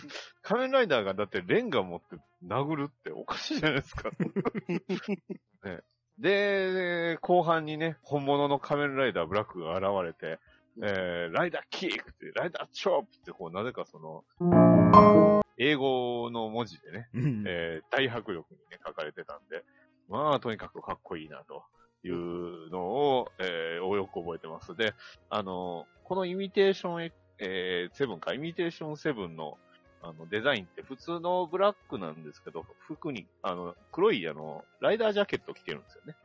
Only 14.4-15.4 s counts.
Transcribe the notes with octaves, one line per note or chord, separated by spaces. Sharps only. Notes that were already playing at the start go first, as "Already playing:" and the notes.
Already playing: F3
A#1
G#2
G#3 C6
D#3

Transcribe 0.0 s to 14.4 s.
仮面ライダーがだってレンガ持って殴るっておかしいじゃないですか。ね、で、後半にね、本物の仮面ライダーブラックが現れて、えー、ライダーキックって、ライダーチョープってこう、なぜかその、